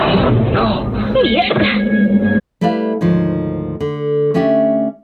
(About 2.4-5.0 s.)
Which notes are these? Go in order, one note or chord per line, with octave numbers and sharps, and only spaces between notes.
G3 A3 E4 B4 D5 F5
D2 G#2 D#3 F3 D#4 C#5
D3
A3 C#4 D4 G4 D5 E5